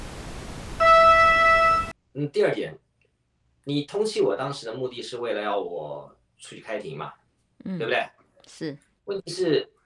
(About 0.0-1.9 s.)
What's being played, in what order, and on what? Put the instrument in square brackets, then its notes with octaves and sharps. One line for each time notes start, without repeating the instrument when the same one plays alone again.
[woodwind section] E5 [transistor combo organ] E6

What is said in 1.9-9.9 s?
嗯，第二点，你通气我当时的目的是为了要我出去开庭嘛，嗯，对不对？是。问题是